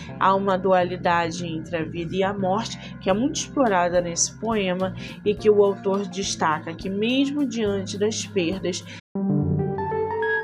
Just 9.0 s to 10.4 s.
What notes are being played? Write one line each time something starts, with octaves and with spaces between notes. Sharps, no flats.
G3
D3
F#2
G4
A5
A4
A#5
G#6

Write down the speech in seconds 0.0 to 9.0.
Há uma dualidade entre a vida e a morte que é muito explorada nesse poema e que o autor destaca que mesmo diante das perdas,